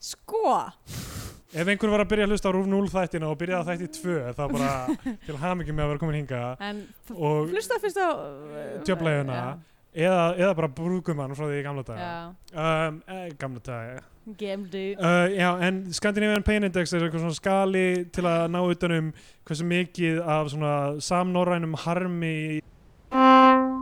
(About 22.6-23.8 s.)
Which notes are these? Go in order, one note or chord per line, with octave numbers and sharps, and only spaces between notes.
C4